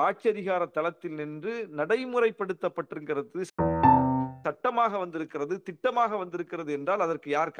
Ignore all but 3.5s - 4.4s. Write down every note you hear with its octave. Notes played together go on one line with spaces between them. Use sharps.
E2
C3 A5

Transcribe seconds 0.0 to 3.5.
ஆட்சி அதிகார தளத்தில் நின்று நடைமுறைப்படுத்தப்பட்டிருக்கிறது